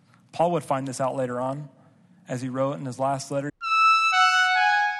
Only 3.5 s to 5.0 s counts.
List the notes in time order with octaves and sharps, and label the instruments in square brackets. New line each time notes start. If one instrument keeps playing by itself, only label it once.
[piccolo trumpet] E6
F#5
G#5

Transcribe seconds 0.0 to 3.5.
Paul would find this out later on as he wrote in his last letter.